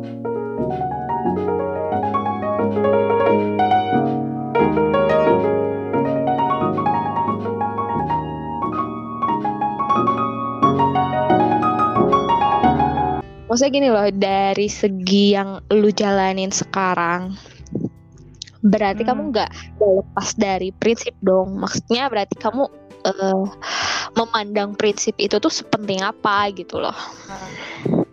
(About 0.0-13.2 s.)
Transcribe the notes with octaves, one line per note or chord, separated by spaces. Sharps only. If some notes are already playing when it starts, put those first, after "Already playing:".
Already playing: A#2 A#3 C#4
A#4
G#4
D#2 C#3 F#3 D#5
F#5
F#5
G#5
A#5
F#2 F#3 D#4 G#5
G#4
A#4
C#5
D#5
G#2 G#3 C#4 F#5
G#5
C#6
G#5
D#5
G#2 G#3 C#4 A#4
G#4
C#5
A#4
A#4
C#5
G#2 G#3 D#4 A#4
F#5
F#5
C#3 A#3 D#4
A#4
D#2 D#3 G#3 D#4 G#4
A#4
C#5
D#5
G#2 F#3 C#4 A#4
G#4
C#3 A#3 C#4 A#4
D#5
D#5
F#5
A#5
C#6
G#2 D#3 F#3 A#3 C#4 D#6
C#6
G#5
A#5
G#5
A#5
G#2 F#3 A#3 C#4 C#6
A#4
G#5
C#6
A#5
D#2 D#3 F#3 C#4 G#5
A#5
A#2 F#3 A#3 D#4 C#6
D#6
C#6
C#6
C#3 G#3 D#4 A#5
G#5
G#5
C#6
C#6
A#2 F#3 C#4 D#6
C#6
D#6
F#2 C#3 A#3 C#6
A#5
F#5
D#5
A#2 F#3 D#4 F#5
G#5
G#5
D#6
D#6
C#2 C#3 F#3 C#4 C#6
C#6
A#5
G#5
G#5
D#2 C#3 A#3 F#5
G#5
G#5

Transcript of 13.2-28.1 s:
maksudnya gini loh dari segi yang lu jalanin sekarang berarti Hmm. kamu nggak lepas dari prinsip dong maksudnya berarti kamu eh, memandang prinsip itu tuh sepenting apa gitu loh Nah,